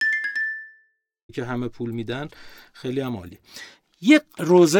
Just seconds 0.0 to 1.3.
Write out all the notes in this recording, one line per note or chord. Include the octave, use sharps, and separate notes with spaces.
A6
C7
G#6
A6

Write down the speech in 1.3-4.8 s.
که همه پول میدن خیلی هم عالی. یه روضه